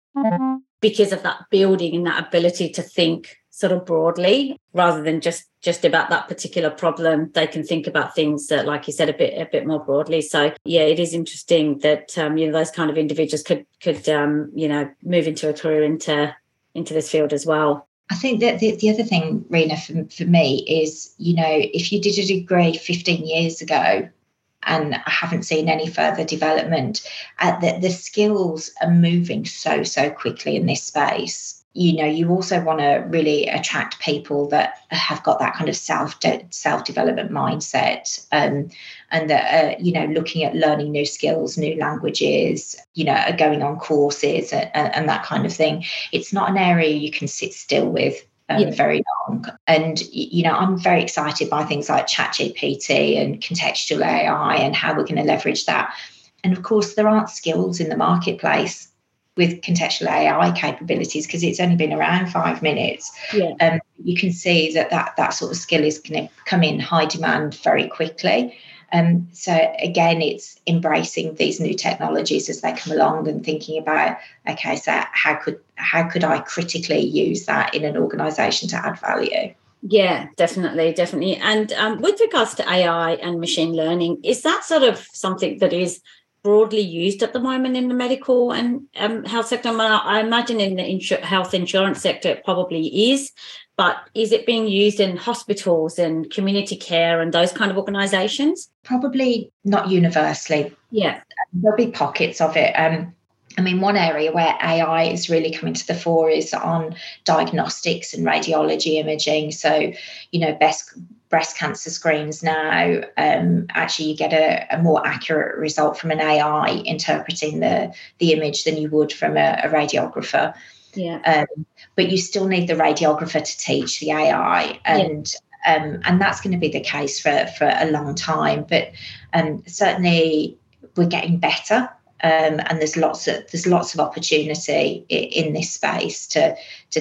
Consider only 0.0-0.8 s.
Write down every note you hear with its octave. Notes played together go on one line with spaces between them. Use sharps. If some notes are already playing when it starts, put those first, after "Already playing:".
C#4
A3
F3
C4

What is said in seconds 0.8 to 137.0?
because of that building and that ability to think sort of broadly rather than just just about that particular problem. They can think about things that like you said a bit a bit more broadly. So yeah it is interesting that um, you know those kind of individuals could could um, you know move into a career into into this field as well I think that the, the other thing, Rena, for, for me is, you know, if you did a degree 15 years ago and I haven't seen any further development, uh, the, the skills are moving so, so quickly in this space you know you also want to really attract people that have got that kind of self de- self development mindset um, and that are, you know looking at learning new skills new languages you know are going on courses and, and that kind of thing it's not an area you can sit still with um, yeah. very long. And, you know, I'm very excited by things like ChatGPT and contextual AI and how we're going to leverage that. And of course, there aren't skills in the marketplace with contextual AI capabilities because it's only been around five minutes. Yeah. Um, you can see that, that that sort of skill is going to come in high demand very quickly. Um, so again, it's embracing these new technologies as they come along and thinking about, okay, so how could how could I critically use that in an organisation to add value? Yeah, definitely, definitely. And um, with regards to AI and machine learning, is that sort of something that is broadly used at the moment in the medical and um, health sector? I imagine in the insur- health insurance sector it probably is, but is it being used in hospitals and community care and those kind of organisations? Probably not universally. Yeah, there'll be pockets of it. Um, I mean, one area where AI is really coming to the fore is on diagnostics and radiology imaging. So, you know, best breast cancer screens now, um, actually you get a, a, more accurate result from an AI interpreting the, the image than you would from a, a radiographer. Yeah. Um, but you still need the radiographer to teach the AI, and yeah. um, and that's going to be the case for for a long time. But um, certainly we're getting better. Um, and there's lots of there's lots of opportunity in, in this space to to